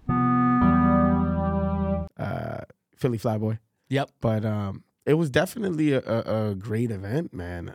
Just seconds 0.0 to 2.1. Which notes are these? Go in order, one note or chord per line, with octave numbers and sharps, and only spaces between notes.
C3 F3 B3
E2 E3 F#3 G3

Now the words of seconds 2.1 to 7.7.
Uh, Philly Flyboy. Yep. But um, it was definitely a, a, a great event, man.